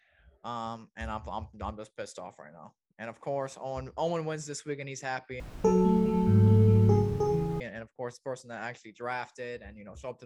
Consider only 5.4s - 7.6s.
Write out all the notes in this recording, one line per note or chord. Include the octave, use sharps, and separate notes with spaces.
F#3 A4
A3
F#3
G#2
A3
F#3
C#3 G#4
E2
G#4
E3